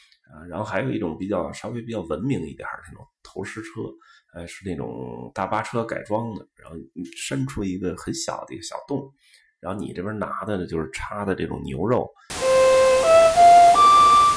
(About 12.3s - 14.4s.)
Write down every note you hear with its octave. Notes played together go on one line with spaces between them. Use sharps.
C5
E5
F5
D6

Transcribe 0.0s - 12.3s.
啊，然后还有一种比较稍微比较文明一点的那种投食车，呃，是那种大巴车改装的，然后伸出一个很小的一个小洞，然后你这边拿的呢就是插的这种牛肉，